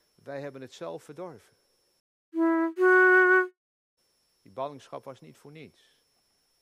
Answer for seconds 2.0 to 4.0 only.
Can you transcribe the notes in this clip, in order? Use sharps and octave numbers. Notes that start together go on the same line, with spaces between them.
E4
F#4